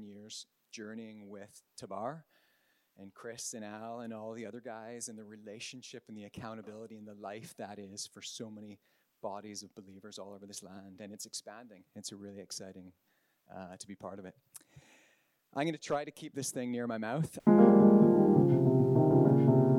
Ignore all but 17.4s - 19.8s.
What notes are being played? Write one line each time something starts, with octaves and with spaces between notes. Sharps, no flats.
F3 G#3
G3 A#3
G3 A#3
F3 G#3
F3 G#3
D#3 G3
D#3 G3
C#3 F3
C3
C3
C3
C3 D#3
C#3 F3
A#2 C#3
C3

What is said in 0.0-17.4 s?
years journeying with Tabar and Chris and Al and all the other guys and the relationship and the accountability and the life that is for so many bodies of believers all over this land. And it's expanding. It's really exciting uh, to be part of it. I'm going to try to keep this thing near my mouth.